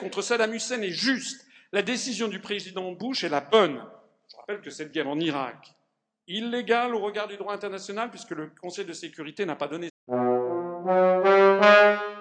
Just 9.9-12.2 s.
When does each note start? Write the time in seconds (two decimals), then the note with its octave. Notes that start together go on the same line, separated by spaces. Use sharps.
10.10 B2
10.47 F3
10.85 F#3
11.23 G3
11.59 G#3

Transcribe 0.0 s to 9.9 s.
contre Saddam Hussein est juste. La décision du président Bush est la bonne. Je rappelle que cette guerre en Irak, illégale au regard du droit international, puisque le Conseil de sécurité n'a pas donné